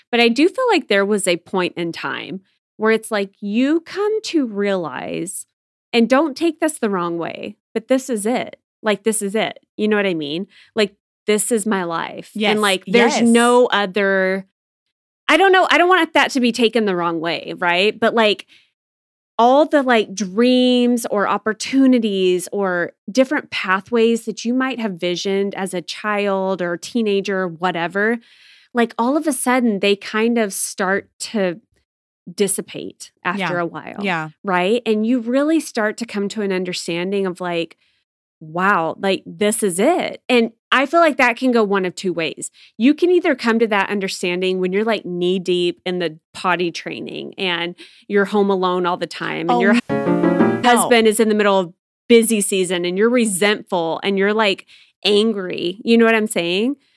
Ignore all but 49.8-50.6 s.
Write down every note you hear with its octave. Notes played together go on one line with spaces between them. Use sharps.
C#3 C#4
F3 D4
F3 C#4 E4
A#2 E4 G4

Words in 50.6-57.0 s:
husband is in the middle of busy season and you're resentful and you're like angry. You know what I'm saying?